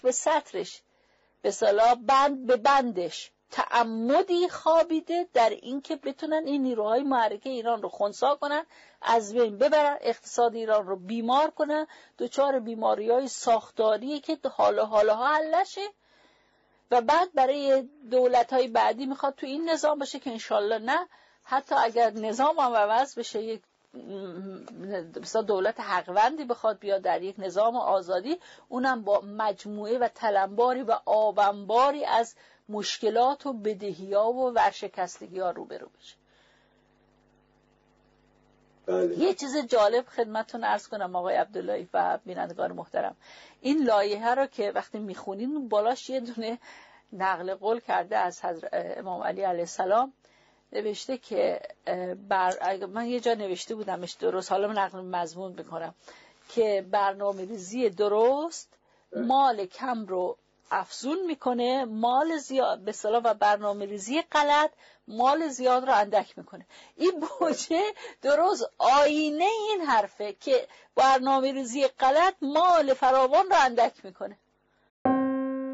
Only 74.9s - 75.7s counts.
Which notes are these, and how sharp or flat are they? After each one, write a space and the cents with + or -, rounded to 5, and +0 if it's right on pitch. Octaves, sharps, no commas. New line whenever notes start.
C4 +25 G5 -30